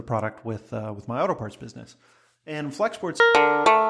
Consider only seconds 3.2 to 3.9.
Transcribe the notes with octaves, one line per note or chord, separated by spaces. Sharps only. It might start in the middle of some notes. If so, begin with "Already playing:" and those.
Already playing: A#4
D3
A3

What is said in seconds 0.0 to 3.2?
product with uh, with my auto parts business. And Flexport's